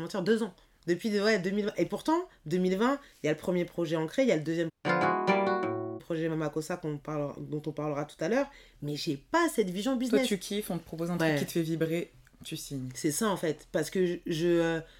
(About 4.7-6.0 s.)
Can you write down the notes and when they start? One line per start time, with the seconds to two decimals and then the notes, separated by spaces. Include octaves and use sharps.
4.85 D3 F3 B3 F4
5.01 G#3 E4 F#4
5.27 G3 A#3 E4 D5
5.47 F#4
5.63 A2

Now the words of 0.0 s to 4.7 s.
mentir, deux ans Depuis ouais, 2020. Et pourtant, 2020, il y a le premier projet ancré, il y a le deuxième